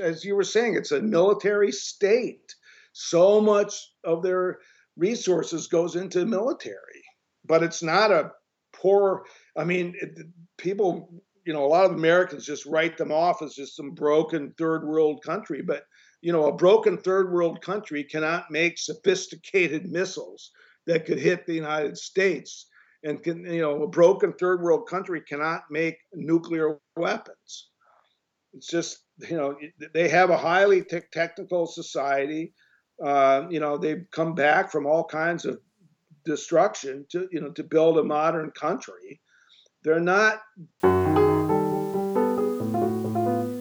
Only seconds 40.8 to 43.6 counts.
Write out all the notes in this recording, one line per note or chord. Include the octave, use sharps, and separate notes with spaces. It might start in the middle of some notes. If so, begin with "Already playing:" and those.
F#2 F#4
D#3
G#4
D#3
G3 A4
G3
G3
B3 A4
B3 G#4
A2
F4
A2 F#4
A2
F4
B3